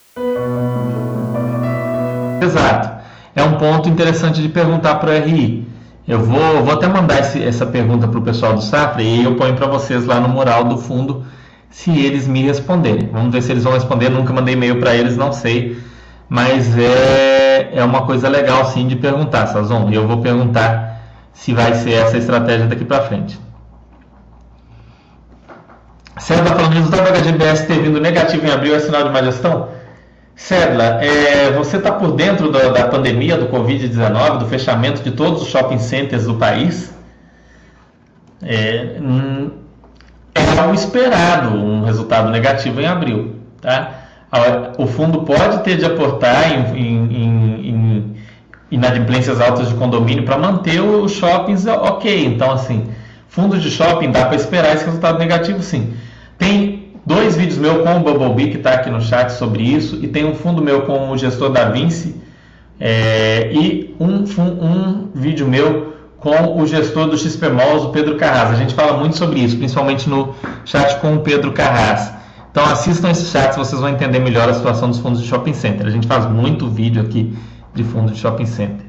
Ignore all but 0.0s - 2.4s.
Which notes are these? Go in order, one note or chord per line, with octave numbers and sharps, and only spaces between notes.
B3 B4
B2
B2
A2
A3
A2
B2 D5
B2
E5
B2
B3 E5
B3
E5